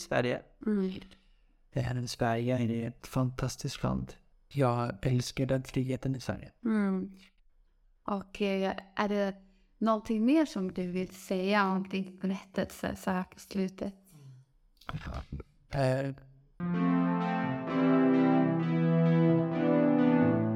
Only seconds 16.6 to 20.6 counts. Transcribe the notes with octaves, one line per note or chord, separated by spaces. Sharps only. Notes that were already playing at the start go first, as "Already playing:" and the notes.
Already playing: F3
A3 C4
F3
A3 C4
C3
E3 G3 C4 E4
C3
E3 G3 C4 E4
E3
B3 E4
E3
B3 E4
C3
E3 B3 D4
C3
E3 B3 D4
A2